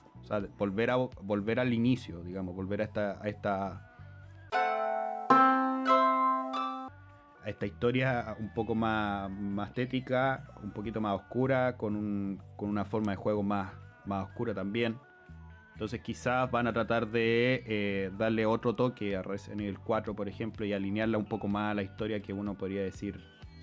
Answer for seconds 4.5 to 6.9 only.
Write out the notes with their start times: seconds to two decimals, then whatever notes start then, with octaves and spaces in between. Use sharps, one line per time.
4.52 A3 C4 F#5
5.30 C4 G5 A5
5.85 C5 E5 F#6
6.53 D6 E6